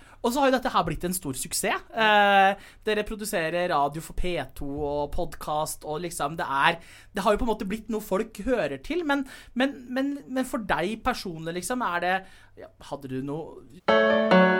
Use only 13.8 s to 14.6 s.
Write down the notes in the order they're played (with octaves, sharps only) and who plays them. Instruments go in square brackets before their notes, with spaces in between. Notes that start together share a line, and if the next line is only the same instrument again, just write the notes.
[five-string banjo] A3 [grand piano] C#5
[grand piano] D5
[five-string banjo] F#3 [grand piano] C#5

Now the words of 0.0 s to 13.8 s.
Og så har jo dette her blitt en stor suksess. Eh, dere produserer radio for P2 og podkast og liksom Det er Det har jo på en måte blitt noe folk hører til, men, men, men, men for deg personlig, liksom, er det ja, Hadde du noe